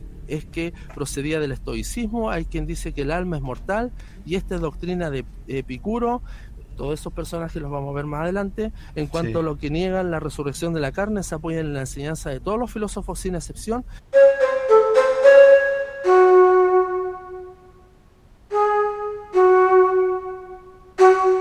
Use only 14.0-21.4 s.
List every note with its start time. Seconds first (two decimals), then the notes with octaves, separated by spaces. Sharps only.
14.14 C#5
14.41 C5
14.69 A4
14.95 C5
15.24 C#5
16.05 F#4
18.52 G#4
19.34 F#4
20.99 F#4